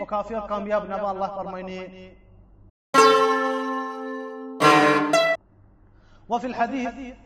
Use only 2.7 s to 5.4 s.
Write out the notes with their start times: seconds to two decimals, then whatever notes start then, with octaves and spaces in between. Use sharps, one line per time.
2.94 C4 A4
4.60 G2 D3 D#3
5.13 E5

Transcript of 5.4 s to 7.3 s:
وفي الحديث